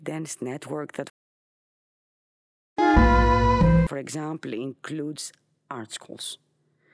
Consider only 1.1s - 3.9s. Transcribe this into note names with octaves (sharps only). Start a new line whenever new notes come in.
D#4 F4 G#4
A#1 G#2 A#3 B4
E3 C5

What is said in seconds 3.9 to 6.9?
for example, includes art schools.